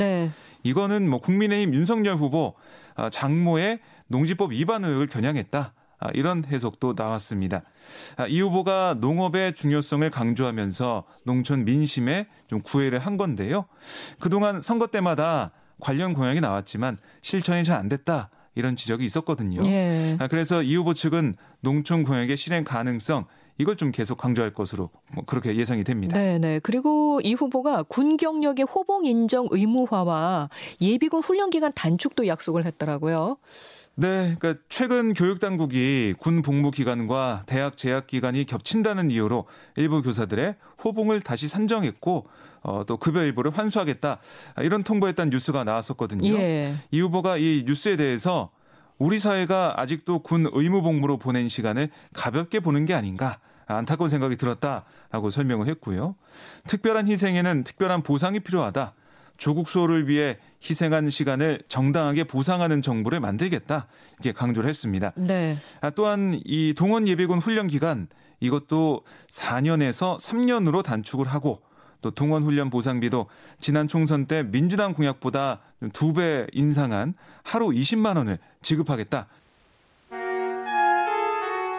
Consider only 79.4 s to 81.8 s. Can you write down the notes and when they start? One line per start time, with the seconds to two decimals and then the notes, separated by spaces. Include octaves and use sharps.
80.12 A#3 F#4
80.66 F4 G#5
81.06 G#4 A4
81.41 F#4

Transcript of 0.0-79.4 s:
네. 이거는 뭐 국민의힘 윤석열 후보 아, 장모의 농지법 위반 의혹을 겨냥했다. 아, 이런 해석도 나왔습니다. 이 후보가 농업의 중요성을 강조하면서 농촌 민심에 좀 구애를 한 건데요. 그동안 선거 때마다 관련 공약이 나왔지만 실천이 잘 안 됐다. 이런 지적이 있었거든요. 예. 아, 그래서 이 후보 측은 농촌 공약의 실행 가능성 이걸 좀 계속 강조할 것으로 뭐 그렇게 예상이 됩니다. 네, 네. 그리고 이 후보가 군 경력의 호봉 인정 의무화와 예비군 훈련 기간 단축도 약속을 했더라고요. 네, 그러니까 최근 교육 당국이 군 복무 기간과 대학 재학 기간이 겹친다는 이유로 일부 교사들의 호봉을 다시 산정했고 어, 또 급여 일부를 환수하겠다 이런 통보했다는 뉴스가 나왔었거든요. 예. 이 후보가 이 뉴스에 대해서 우리 사회가 아직도 군 의무 복무로 보낸 시간을 가볍게 보는 게 아닌가 안타까운 생각이 들었다라고 설명을 했고요. 특별한 희생에는 특별한 보상이 필요하다. 조국 수호를 위해 희생한 시간을 정당하게 보상하는 정부를 만들겠다 이렇게 강조를 했습니다. 네. 아, 또한 이 동원 예비군 훈련 기간 이것도 4년에서 3년으로 단축을 하고 또 동원 훈련 보상비도 지난 총선 때 민주당 공약보다 두 배 인상한 하루 20만 원을 지급하겠다.